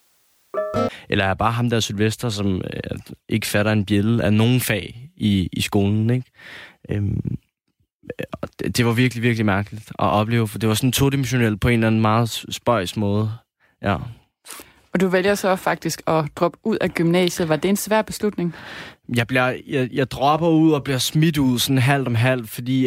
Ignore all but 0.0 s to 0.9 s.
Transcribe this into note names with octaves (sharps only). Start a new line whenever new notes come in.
G#4 A#4 D#5
G#2 A#3 C4 A#4 D#5 E6